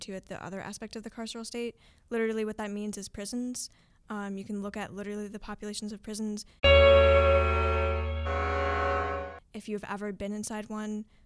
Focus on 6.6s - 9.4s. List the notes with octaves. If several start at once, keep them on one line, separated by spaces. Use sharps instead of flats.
D#2 F#3 G3 A3 C#5
G2 C#3 F#3